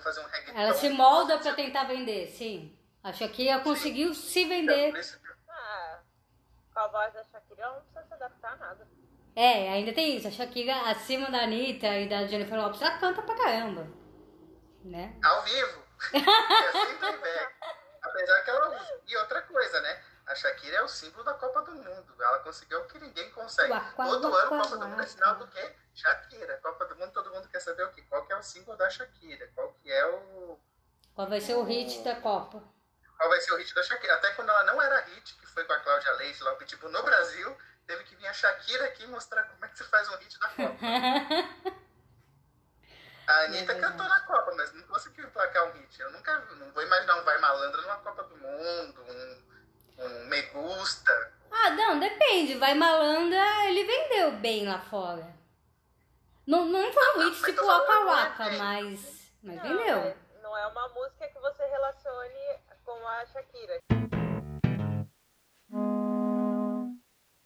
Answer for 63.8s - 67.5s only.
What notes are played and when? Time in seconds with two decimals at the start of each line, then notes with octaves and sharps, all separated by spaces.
63.90 A#1 A2 A3 B3
64.12 D#1 A1 E3 G#3
64.39 D2
64.64 B2 D3 E3 G3
64.78 G#2 D3
65.71 G#3 B3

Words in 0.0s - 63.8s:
fazer um reggaeton. Ela se molda pra tentar vender, sim. A Shakira conseguiu se É, vender. Ah, com a voz da Shakira, ela não precisa se adaptar a nada. É, ainda tem isso. A Shakira, acima da Anitta e da Jennifer Lopez, ela canta pra caramba. Né? Ao vivo. é. Apesar que ela. E outra coisa, né? A Shakira é o símbolo da Copa do Mundo. Ela conseguiu o que ninguém consegue. Uaca, Todo ano, Copa do Mundo é sinal do quê? Shakira. Copa do Mundo, todo mundo quer saber o quê? Qual que é o símbolo da Shakira? Qual que é o... Qual vai ser o hit da Copa? Qual vai ser o hit da Shakira? Até quando ela não era hit, que foi com a Cláudia Leite, lá, tipo, no Brasil, teve que vir a Shakira aqui mostrar como é que você faz um hit da Copa. A Anitta É cantou na Copa, mas não conseguiu emplacar um hit. Eu nunca não vou imaginar um Vai Malandra numa Copa do Mundo, um, um Me Gusta. Ah, não, depende. Vai Malandra, ele vendeu bem lá fora. Não, não foi um hit tipo Waka Waka, mas, mas Não, vendeu. é- não é uma música que você relacione com a Shakira,